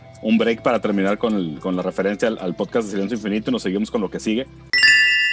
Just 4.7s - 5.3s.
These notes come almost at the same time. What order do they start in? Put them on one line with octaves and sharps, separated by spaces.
B6 F7 A6 E7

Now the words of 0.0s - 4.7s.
un, break para terminar con, el, con la referencia al, podcast de Silencio Infinito y nos seguimos con lo que sigue.